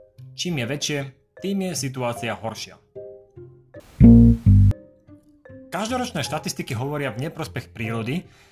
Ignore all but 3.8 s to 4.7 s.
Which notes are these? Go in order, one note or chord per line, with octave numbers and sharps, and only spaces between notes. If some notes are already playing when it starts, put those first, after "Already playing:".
A#1 F3 A#3
G1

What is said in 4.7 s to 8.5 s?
Každoročné štatistiky hovoria v neprospech prírody